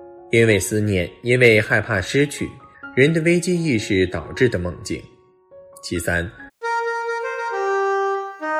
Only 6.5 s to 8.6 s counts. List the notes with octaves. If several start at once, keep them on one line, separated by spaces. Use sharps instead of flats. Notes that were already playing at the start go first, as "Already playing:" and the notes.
A#4
A#4
A#4
C5
A#4
G4
D#4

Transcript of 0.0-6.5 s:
因为思念，因为害怕失去，人的危机意识导致的梦境。其三，